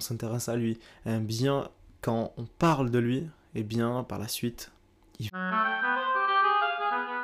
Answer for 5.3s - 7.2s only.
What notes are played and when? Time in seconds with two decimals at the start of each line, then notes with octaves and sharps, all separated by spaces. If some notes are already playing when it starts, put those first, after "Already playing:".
5.33 F#3
5.51 A3
5.64 G5
5.83 B3
5.96 C5
6.15 G4
6.28 G4
6.43 G#4
6.62 F5
6.80 G#4
6.91 B3
7.06 B3